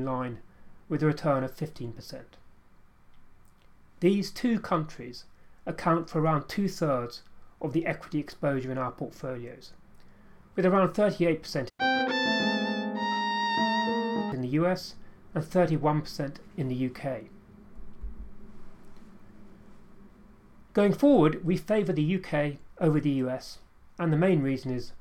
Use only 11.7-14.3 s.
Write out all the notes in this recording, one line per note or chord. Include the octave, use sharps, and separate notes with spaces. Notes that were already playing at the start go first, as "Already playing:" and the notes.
C4 G5
B3
A5
A3
G#3
A#5
A3
A#3
G#3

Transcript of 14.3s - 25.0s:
in the US and 31% in the UK. Going forward, we favour the UK over the US, and the main reason is